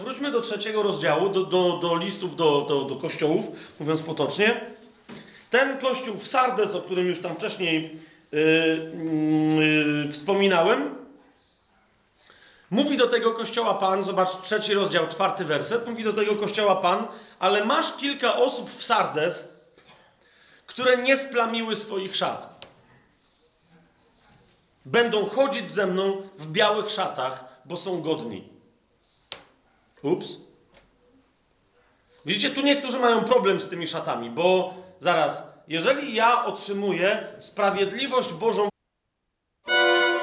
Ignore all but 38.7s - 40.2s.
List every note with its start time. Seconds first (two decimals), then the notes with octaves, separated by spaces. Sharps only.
39.70 F4 B4 D5 F#5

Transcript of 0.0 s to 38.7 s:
Wróćmy do trzeciego rozdziału, do, do, do listów do, do, do kościołów, mówiąc potocznie. Ten kościół w Sardes, o którym już tam wcześniej yy, yy, wspominałem, mówi do tego kościoła Pan, zobacz trzeci rozdział, czwarty werset, mówi do tego kościoła Pan, ale masz kilka osób w Sardes, które nie splamiły swoich szat. Będą chodzić ze mną w białych szatach, bo są godni. Ups. Widzicie, tu niektórzy mają problem z tymi szatami, bo zaraz, jeżeli ja otrzymuję sprawiedliwość Bożą